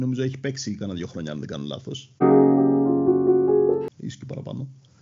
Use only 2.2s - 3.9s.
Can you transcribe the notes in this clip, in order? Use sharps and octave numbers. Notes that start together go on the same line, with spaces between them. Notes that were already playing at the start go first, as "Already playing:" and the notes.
Already playing: C#3 F#3 A#3 D#4 G4
G#4
G4
F4
F#4
F#4
G#4
A4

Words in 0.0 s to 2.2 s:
Νομίζω έχει παίξει κανένα δύο χρόνια, αν δεν κάνω λάθος.